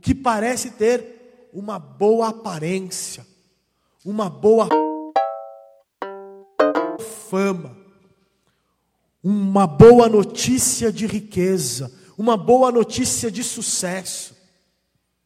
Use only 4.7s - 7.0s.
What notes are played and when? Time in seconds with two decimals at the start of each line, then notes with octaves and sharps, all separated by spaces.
4.71 D#4 A#4
5.16 C#5 E5 G5
6.02 G3
6.59 D3 C5 D#5
6.75 D#3 F3 E4